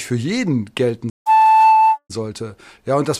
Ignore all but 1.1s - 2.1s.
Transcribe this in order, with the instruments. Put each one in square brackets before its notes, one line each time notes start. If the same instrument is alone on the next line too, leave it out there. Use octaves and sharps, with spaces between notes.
[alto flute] A5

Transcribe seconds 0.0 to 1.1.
für jeden gelten